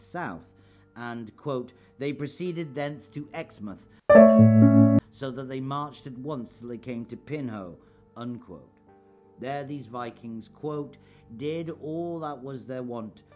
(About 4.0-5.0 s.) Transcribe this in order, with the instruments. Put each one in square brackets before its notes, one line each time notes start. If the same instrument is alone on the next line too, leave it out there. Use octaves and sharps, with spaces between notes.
[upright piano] D5
[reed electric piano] A3 [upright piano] C#5 E5
[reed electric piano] A2
C#4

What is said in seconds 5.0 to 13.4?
so that they marched at once till they came to Pinhoe, unquote. There these Vikings, quote, did all that was their wont,